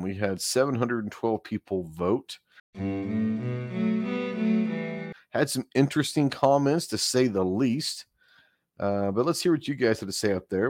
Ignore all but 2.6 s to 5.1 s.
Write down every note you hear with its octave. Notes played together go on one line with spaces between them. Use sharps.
G2
A2
B2
F#3 A3
G3 B3
F#3 A3
E3 G3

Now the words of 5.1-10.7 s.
had some interesting comments to say the least. Uh, but let's hear what you guys have to say out there.